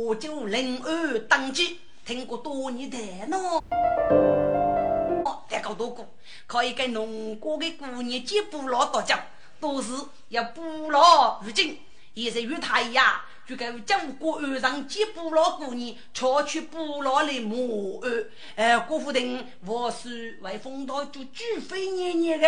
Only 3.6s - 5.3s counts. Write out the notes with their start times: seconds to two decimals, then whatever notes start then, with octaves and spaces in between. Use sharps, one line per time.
3.71 F5
3.83 E5
3.97 D5
4.10 G2 D3 G3 D4 C5
4.54 F5
4.76 E5
5.09 F4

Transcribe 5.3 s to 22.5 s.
再搞多个，可以给农家的姑娘接不老多讲，都是要不老如今，也是与他一样。就该将国安上接捕老姑娘，巧去捕老来谋案。哎，郭富亭，我是为风道就举飞年年的。